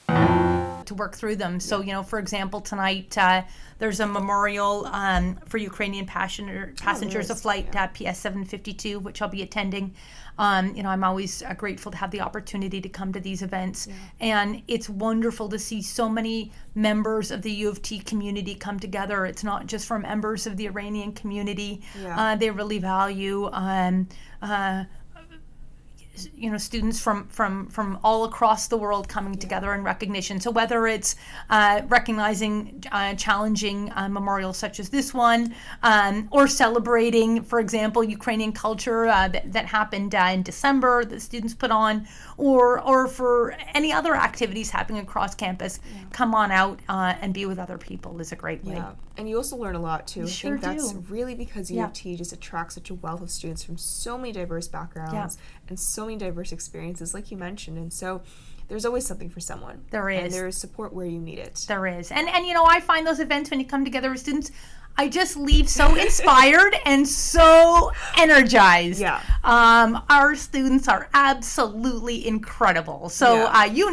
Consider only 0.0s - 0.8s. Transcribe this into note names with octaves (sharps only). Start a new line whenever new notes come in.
E2
A2
F2